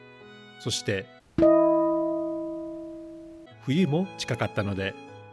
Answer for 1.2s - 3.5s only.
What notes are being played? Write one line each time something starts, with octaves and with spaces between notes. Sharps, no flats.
E4 D#5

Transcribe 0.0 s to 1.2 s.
そして